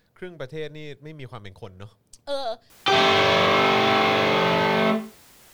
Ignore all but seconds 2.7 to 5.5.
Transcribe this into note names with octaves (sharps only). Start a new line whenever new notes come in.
A3 G4